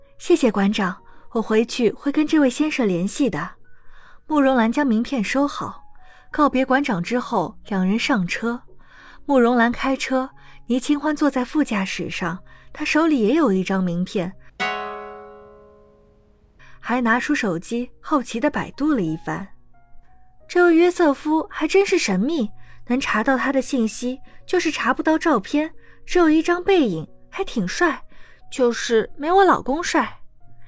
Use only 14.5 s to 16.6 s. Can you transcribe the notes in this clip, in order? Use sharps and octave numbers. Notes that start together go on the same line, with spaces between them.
G#3 C#5 D#5 E5 F#5